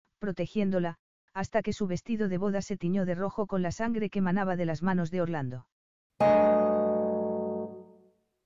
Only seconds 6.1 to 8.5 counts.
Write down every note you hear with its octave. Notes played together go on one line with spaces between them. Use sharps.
G2 F#3 A3 D#5 G#5